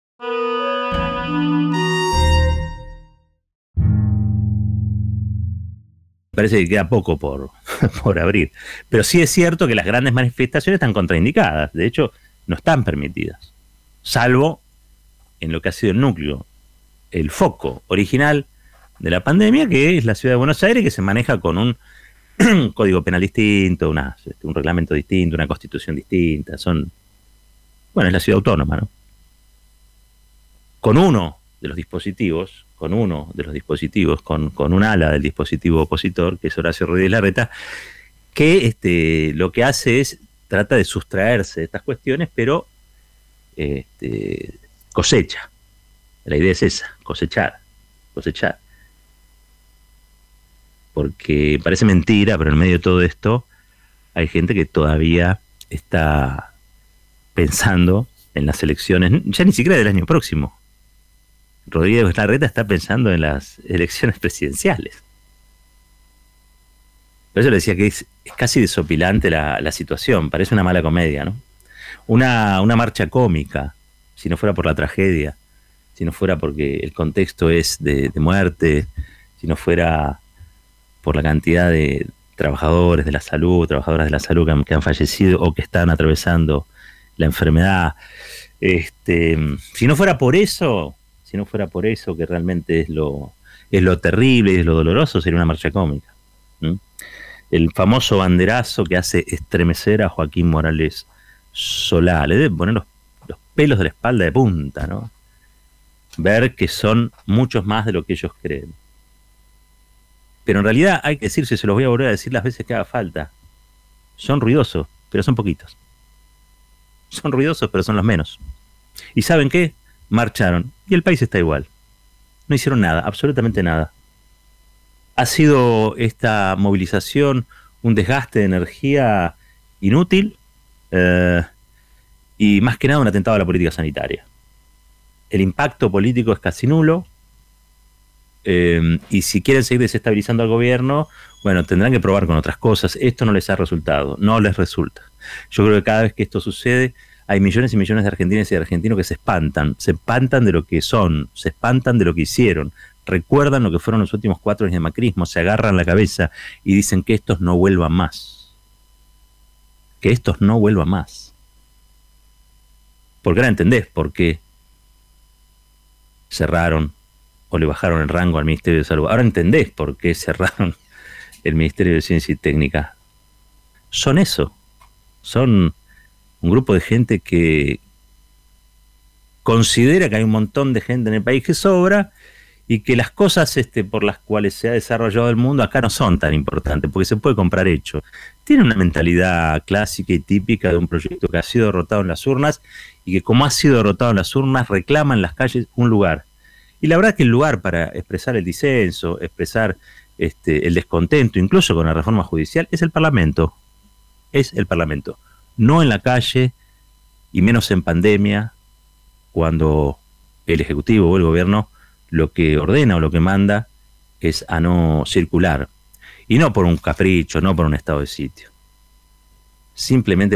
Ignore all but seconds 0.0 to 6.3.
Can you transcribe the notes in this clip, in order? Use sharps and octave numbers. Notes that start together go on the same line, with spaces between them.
B3 A#4
C#5
E3 C#4
D4
F#4 A#5
D#1 C5
F2 A2 D#3 G#3